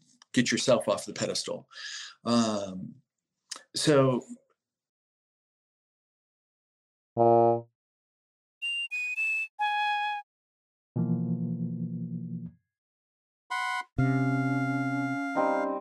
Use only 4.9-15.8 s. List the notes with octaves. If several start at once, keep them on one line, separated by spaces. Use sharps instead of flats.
A#2
F7
D#7
E7
G#5
B2 E3 F3 A#3
F#5 B5 C6
C3 C#4 F5
G3 C4 D#4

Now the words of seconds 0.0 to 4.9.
get yourself off the pedestal. Um, so